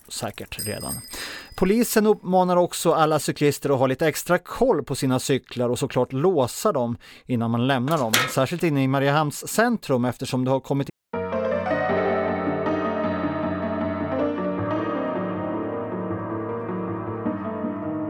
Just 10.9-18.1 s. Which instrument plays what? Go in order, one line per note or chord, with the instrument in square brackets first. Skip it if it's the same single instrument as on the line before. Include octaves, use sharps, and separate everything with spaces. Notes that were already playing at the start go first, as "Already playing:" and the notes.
[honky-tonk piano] F#2 A#4
A3 C5
C5
F#2 D5
F#5
D3 D#5
F#2 G4
A4
A3 G4
F#2
D3
F#2 D#4
A3
F#2
D3
F#2
A3
F#2
D3
C4
A#3 D4
F#3
D4
A1
D#4
A2
A#3 C4
F#3
A1
A2
A#3
F#3
A1
A2
A#3
F#3
A1
A2
G2 D#4
A3
G2
D#3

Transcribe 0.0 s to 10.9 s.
säkert redan. Polisen uppmanar också alla cyklister att ha lite extra koll på sina cyklar och såklart låsa dem innan man lämnar dem. Särskilt inne i Mariehamns centrum eftersom det har kommit